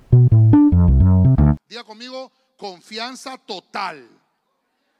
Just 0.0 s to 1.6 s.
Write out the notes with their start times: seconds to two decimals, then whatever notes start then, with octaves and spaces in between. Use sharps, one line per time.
0.12 B2
0.32 A2
0.53 D4
0.72 F2
0.88 C2
1.00 F#2
1.24 C3
1.38 D2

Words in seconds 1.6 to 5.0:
Diga conmigo, confianza total.